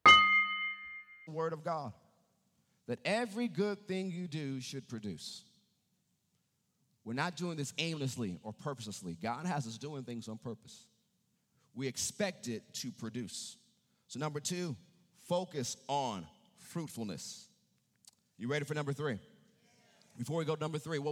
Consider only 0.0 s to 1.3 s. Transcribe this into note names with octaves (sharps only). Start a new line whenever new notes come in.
D#6 C7 F#7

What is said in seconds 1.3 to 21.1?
word of God. That every good thing you do should produce. We're not doing this aimlessly or purposelessly. God has us doing things on purpose. We expect it to produce. So, number two, focus on fruitfulness. You ready for number three? Before we go to number three, what